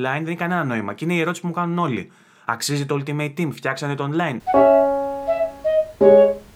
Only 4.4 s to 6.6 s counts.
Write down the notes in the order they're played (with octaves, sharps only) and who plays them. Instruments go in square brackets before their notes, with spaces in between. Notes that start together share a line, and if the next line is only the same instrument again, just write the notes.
[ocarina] F#5
[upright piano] C#4 [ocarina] E5
[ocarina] E5
D#5
[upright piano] G#3 [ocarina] C#5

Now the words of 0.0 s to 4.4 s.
δεν έχει κανένα νόημα. Και είναι η ερώτηση που μου κάνουν όλοι. Αξίζει το Ultimate Team, φτιάξανε το online.